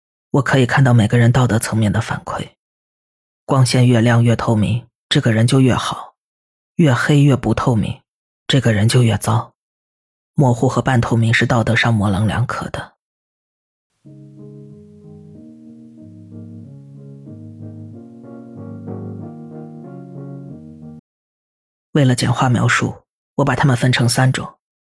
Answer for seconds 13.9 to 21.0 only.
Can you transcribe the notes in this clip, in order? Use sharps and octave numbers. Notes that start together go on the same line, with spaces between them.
C#3 G#3 D#4
C#3 G#3 D#4
F#2 D#3 G#3
F#2 D#3 G#3
B2 A#3 D#4
B2 A#3 D#4
G#2 F3 A#3 D#4
G#2 F3 A#3 D#4
C#3 G#3 C#4
C#3 G#3 C#4
G#2 D#3 A#3 D#4
G#2 D#3 A#3 D#4
B2 A#3 C#4 F4
B2 A#3 C#4 F4
G#2 D#3 F#3 A#3 C#4
G#2 D#3 F#3 A#3 C#4
D#3 A#3 F4
D#3 A#3 F4
C#3 F#3 C#4 F4
C#3 F#3 C#4 F4
F2 D#3 A#3 D#4
D#3 A#3